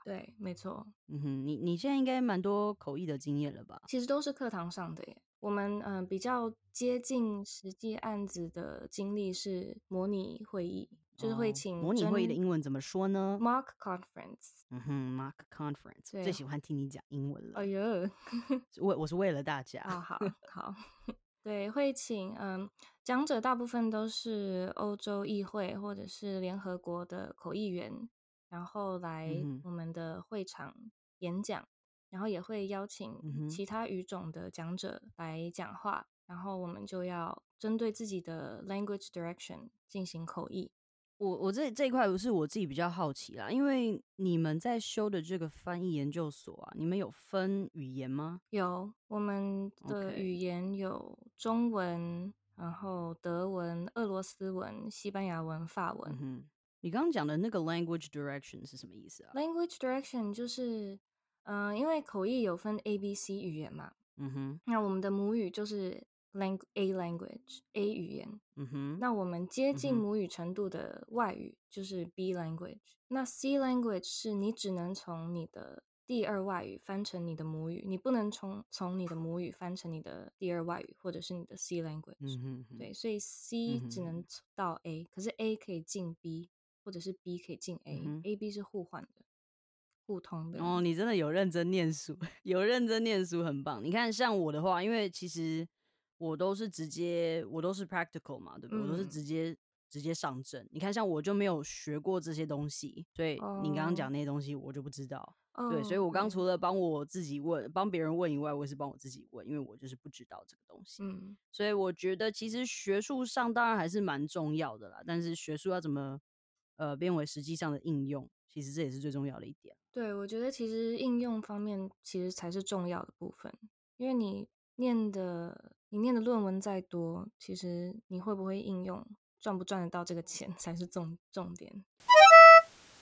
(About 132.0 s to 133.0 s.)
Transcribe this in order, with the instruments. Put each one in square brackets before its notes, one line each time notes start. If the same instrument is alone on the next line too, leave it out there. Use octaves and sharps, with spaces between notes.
[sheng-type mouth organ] B5
D#5
G5
E6
E5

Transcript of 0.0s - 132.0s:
对，没错。嗯哼，你你现在应该蛮多口译的经验了吧？其实都是课堂上的耶。我们嗯比较接近实际案子的经历是模拟会议。就是会请模拟会议的英文怎么说呢？Mock conference。嗯哼，Mock conference。最喜欢听你讲英文了。哎呦，为我是为了大家。好好好，对，会请嗯讲者，大部分都是欧洲议会或者是联合国的口译员，然后来我们的会场演讲，然后也会邀请其他语种的讲者来讲话，然后我们就要针对自己的 language direction 进行口译。我我这这一块不是我自己比较好奇啦，因为你们在修的这个翻译研究所啊，你们有分语言吗？有，我们的语言有中文，然后德文、俄罗斯文、西班牙文、法文。嗯 你刚刚讲的那个 language direction 是什么意思啊？language direction 就是，嗯，因为口译有分 A、B、C 语言嘛。嗯哼，那我们的母语就是。language A language A 语言，嗯哼，那我们接近母语程度的外语就是 B language。那 C language 是你只能从你的第二外语翻成你的母语，你不能从从你的母语翻成你的第二外语或者是你的 C language。嗯哼，对，所以 C 只能 到 A，可是 A 可以进 B，或者是 B 可以进 A，A B 是互换的。互通的哦，你真的有认真念书， 有认真念书，很棒。你看，像我的话，因为其实。我都是直接，我都是 practical 嘛，对不对？我都是直接直接上阵。你看，像我就没有学过这些东西，所以你刚刚讲那些东西我就不知道。对，所以我刚除了帮我自己问、帮别人问以外，我也是帮我自己问，因为我就是不知道这个东西。嗯，所以我觉得其实学术上当然还是蛮重要的啦，但是学术要怎么呃变为实际上的应用，其实这也是最重要的一点。对，我觉得其实应用方面其实才是重要的部分，因为你。念的你念的论文再多，其实你会不会应用，赚不赚得到这个钱 才是重重点。